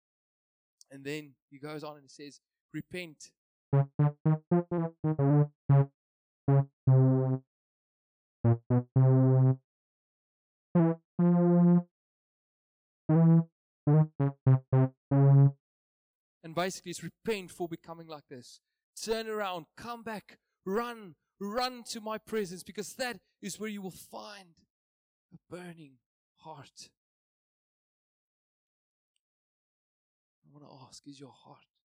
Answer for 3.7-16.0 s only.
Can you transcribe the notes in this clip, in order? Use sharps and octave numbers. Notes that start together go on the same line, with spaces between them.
C#3
D3
D#3
F3
F3
E3
D#3
C#3
D3
C#3
C#3
C3
A#2
B2
C3
F3
E3
F3
D#3
E3
D3
D#3
C#3
C3
C3
C#3